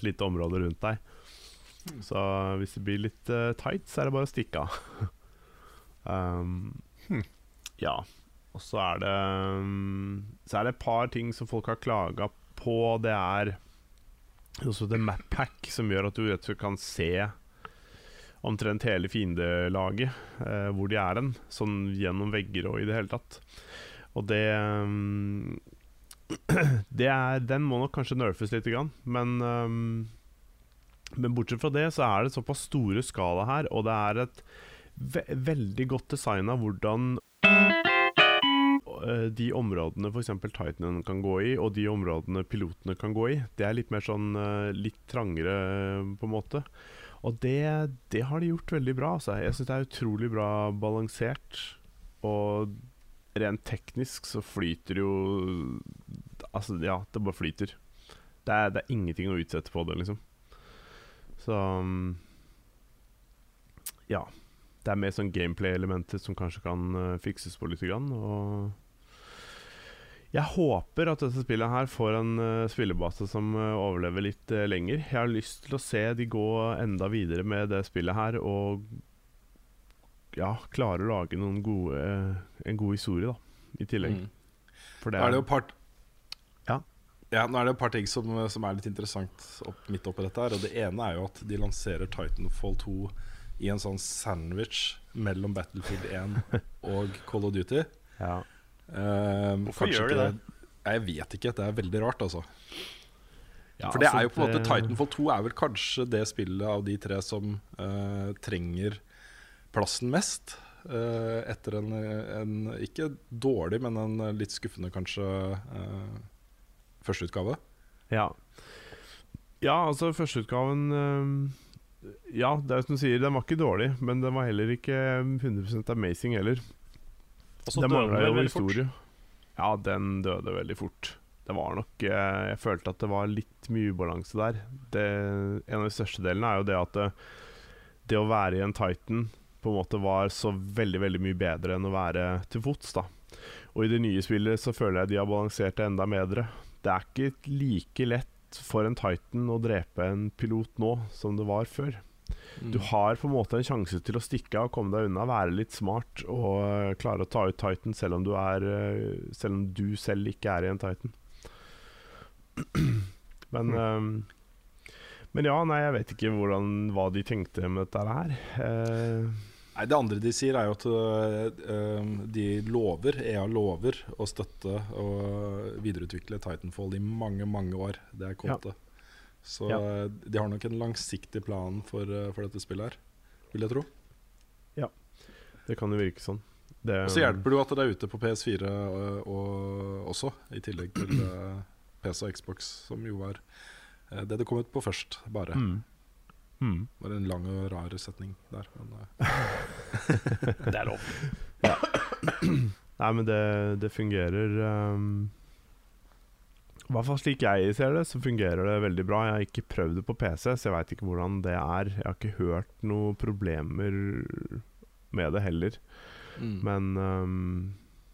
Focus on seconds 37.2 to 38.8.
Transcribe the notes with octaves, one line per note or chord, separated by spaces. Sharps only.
G3 G#3 E5
E4
F4 G4 C5
F4 G#4 D5 D#5 F#5
C#4 B5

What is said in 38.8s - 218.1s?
uh, de områdene f.eks. Titanen kan gå i, og de områdene pilotene kan gå i. Det er litt mer sånn uh, litt trangere, på en måte. Og det, det har de gjort veldig bra. Altså. Jeg syns det er utrolig bra balansert. Og rent teknisk så flyter jo Altså, ja, det bare flyter. Det er, det er ingenting å utsette på det, liksom. Så um, Ja. Det er mer sånn gameplay-elementer som kanskje kan uh, fikses på litt. Grann, og jeg håper at dette spillet her får en uh, spillebase som uh, overlever litt uh, lenger. Jeg har lyst til å se de gå enda videre med det spillet her og ja, klare å lage gode, en god historie, da, i tillegg. Mm. For det Nå er det jo part Ja. Ja, nå er det et par ting som, som er litt interessant opp, midt oppi dette her. Og det ene er jo at de lanserer Titanfall 2 i en sånn sandwich mellom Battlefield 1 og Call of Duty. ja. Um, Hvorfor gjør de det? Jeg vet ikke. Det er veldig rart, altså. Ja, For det altså, er jo på en måte Titanfall 2 er vel kanskje det spillet av de tre som uh, trenger plassen mest. Uh, etter en, en ikke dårlig, men en litt skuffende kanskje uh, førsteutgave. Ja. ja, altså førsteutgaven uh, Ja, det er som du sier, den var ikke dårlig, men den var heller ikke 100% amazing heller. Og så døde den veldig historie. fort. Ja, den døde veldig fort. Det var nok eh, Jeg følte at det var litt mye ubalanse der. Det, en av de største delene er jo det at det, det å være i en Titan på en måte var så veldig veldig mye bedre enn å være til fots. da Og i det nye spillet så føler jeg de har balansert det enda bedre. Det er ikke like lett for en Titan å drepe en pilot nå som det var før. Du har på en måte en sjanse til å stikke av, komme deg unna, være litt smart og øh, klare å ta ut Titan selv om du er øh, Selv om du selv ikke er i en Titan. Men øhm, Men ja, nei, jeg vet ikke hvordan, hva de tenkte med dette her. Eh, Nei, Det andre de sier, er jo at de lover, EA lover å støtte og videreutvikle Titanfall i mange, mange år. Det er kåte. Så Ja. de har nok en langsiktig plan for, øh, for dette spillet her, vil jeg tro. Ja, det kan jo virke sånn. Det, Og så hjelper det jo at det er ute på PS4 og, og også, i tillegg til øh, PC og Xbox, som jo var eh, det det kom ut på først, bare. Mm. Mm. Var en lang og rar setning der. Men, eh, Det er lov. Nei, men det, det fungerer um, I hvert fall slik jeg ser det, så fungerer det veldig bra. Jeg har ikke prøvd det på PC, så jeg veit ikke hvordan det er. Jeg har ikke hørt noen problemer med det heller. mm. Men um,